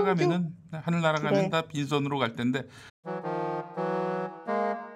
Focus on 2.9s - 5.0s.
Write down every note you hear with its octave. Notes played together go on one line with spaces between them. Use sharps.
E3 F#3
D#3 F3
E3 F#3
G#3 A#3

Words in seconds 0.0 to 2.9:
가면은 하늘나라 가면 네. 다 빈손으로 갈 텐데